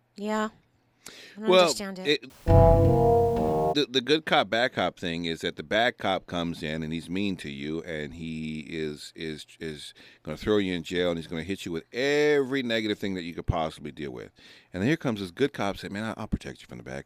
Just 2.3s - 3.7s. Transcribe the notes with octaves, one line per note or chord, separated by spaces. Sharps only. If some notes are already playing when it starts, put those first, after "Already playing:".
F#1 C3 E3
F3 A#3
D#2 F3